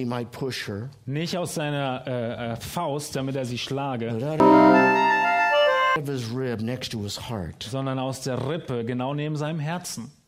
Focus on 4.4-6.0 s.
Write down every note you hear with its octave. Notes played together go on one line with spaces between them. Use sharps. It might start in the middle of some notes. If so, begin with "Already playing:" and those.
Already playing: C3 G3 C4 D#4
F5
A5
A#5
A5
F5
A5
D5
C5